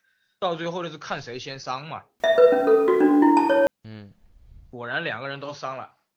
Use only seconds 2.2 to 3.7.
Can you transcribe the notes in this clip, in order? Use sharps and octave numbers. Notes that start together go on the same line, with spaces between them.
E5
B4
C#4
A4
F#4
D4
E4
A5
C#5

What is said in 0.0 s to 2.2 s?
到最后就是看谁先伤嘛，